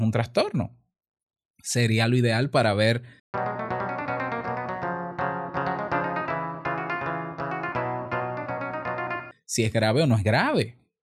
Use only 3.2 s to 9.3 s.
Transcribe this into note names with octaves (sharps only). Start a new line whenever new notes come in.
B2 F#3 G3
G#3
A3
B2 F#3
G3
C#4
D4
B2 F#3 C#4
C4
A#3
B2 F#3 A#3
B3
F#3
C#3 F3
C#3 F3 F#3
C#3 F3 F#3
F#3
G#3
C#3 F3 D4
D#4
D#4
C#3 E3 E4
C#3 E3 F4
F#4
F4
C#3 E3
C#3 E3
F#4
F4
B2 F#3 E4
B2 F#3 F4
D4
B2 F#3 C#4
C#4
D#4
B2 F#3 F4
F4
F4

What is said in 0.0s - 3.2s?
un trastorno. Sería lo ideal para ver